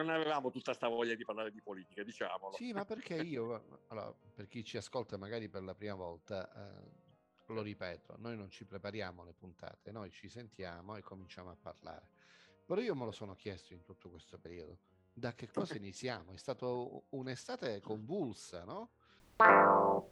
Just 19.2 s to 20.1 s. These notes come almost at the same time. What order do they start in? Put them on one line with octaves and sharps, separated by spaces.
A3 F3 G2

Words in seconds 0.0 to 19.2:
non avevamo tutta questa voglia di parlare di politica, diciamolo. Sì, ma perché io, allora, per chi ci ascolta magari per la prima volta, eh, lo ripeto, noi non ci prepariamo le puntate, noi ci sentiamo e cominciamo a parlare. Però io me lo sono chiesto in tutto questo periodo, da che cosa iniziamo? È stata un'estate convulsa, no?